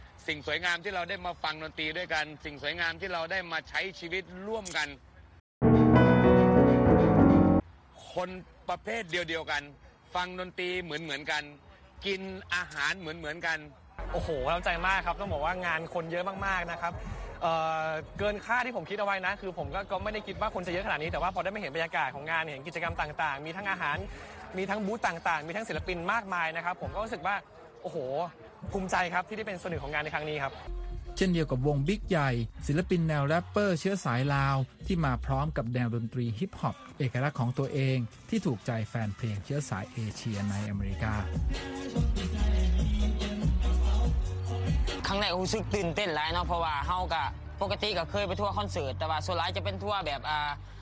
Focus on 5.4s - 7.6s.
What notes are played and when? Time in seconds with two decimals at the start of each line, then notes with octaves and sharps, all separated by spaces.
5.62 E1 D#2 D#3 A3
5.93 B2 F#3 A3 E4 B4
6.24 E2 B2 F#3 B3 F#4
6.56 B1 B2 A3 C#4
6.86 G#1 G#2 E3 A3
7.16 F#1 F#2 D#3 F#3 C#4